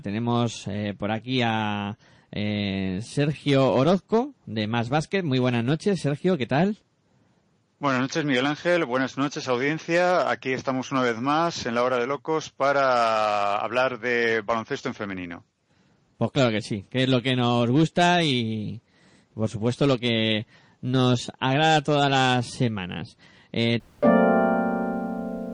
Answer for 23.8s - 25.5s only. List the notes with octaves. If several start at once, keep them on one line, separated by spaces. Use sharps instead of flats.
F#3 A3 A#3 C4 A#4 D5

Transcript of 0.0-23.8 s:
Tenemos eh, por aquí a eh, Sergio Orozco de Más Básquet. Muy buenas noches, Sergio, ¿qué tal? Buenas noches, Miguel Ángel. Buenas noches, audiencia. Aquí estamos una vez más en la hora de locos para hablar de baloncesto en femenino. Pues claro que sí, que es lo que nos gusta y por supuesto lo que nos agrada todas las semanas. Eh,